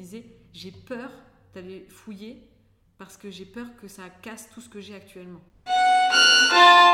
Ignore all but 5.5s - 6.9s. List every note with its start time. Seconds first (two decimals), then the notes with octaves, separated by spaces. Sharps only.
5.68 F#5
6.12 F6 F#6
6.51 F4 A5